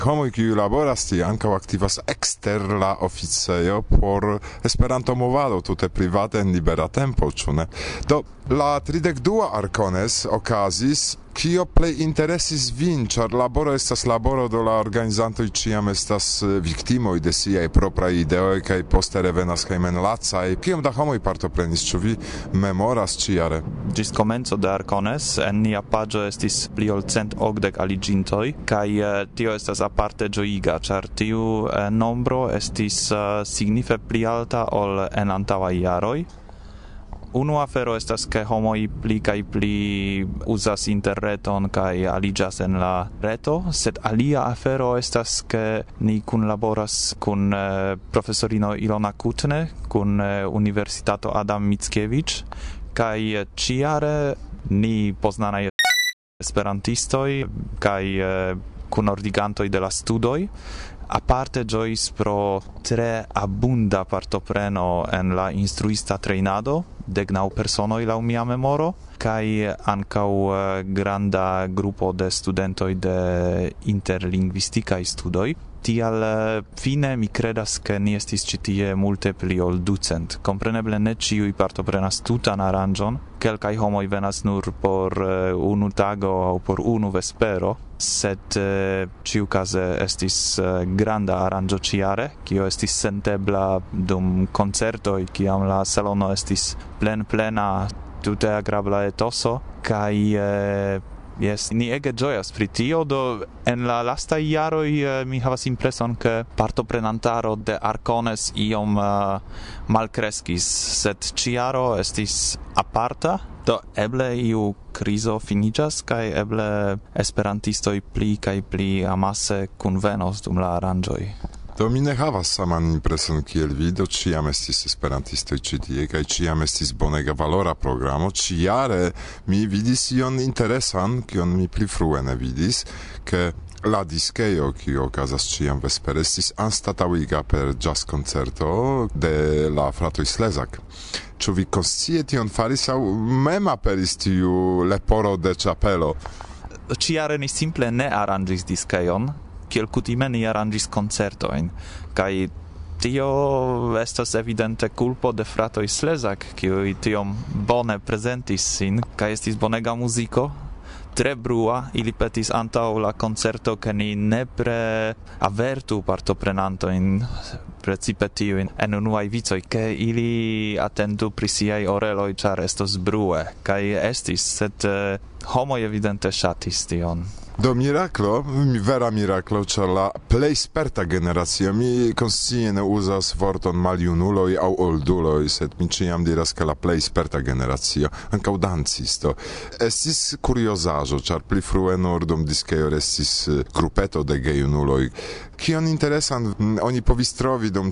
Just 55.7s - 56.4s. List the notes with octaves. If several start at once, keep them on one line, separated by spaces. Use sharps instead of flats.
A#6
F#5
B6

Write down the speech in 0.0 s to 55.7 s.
homoj kiuj laboras tie ankaŭ activas exter la oficejo por Esperanto movado tute private en libera tempo ĉu do la 32 arcones okazis Kio plej interesis vin, char laboro estas laboro do la organizantoi ciam estas eh, victimoi de siaj propraj ideoj kai poste revenas hejmenlacaj. Kiom da homoi partoprenis, ĉu vi memoras ciare? Gis Provinco de Arcones. En nia pagio estis pli ol cent ogdek aligintoi, kai eh, tio estas aparte gioiga, char tiu eh, nombro estis eh, signife pli alta ol en antaŭaj jaroj. Unu afero estas ke homoj pli kaj pli uzas interreton kaj aliĝas en la reto, sed alia afero estas ke ni kunlaboras kun profesorino Ilona Kutne, kun Universitato Adam Mickiewicz, kai eh, ciare ni poznanaj